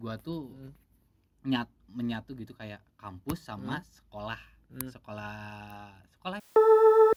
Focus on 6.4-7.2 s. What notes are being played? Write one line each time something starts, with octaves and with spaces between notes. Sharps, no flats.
A4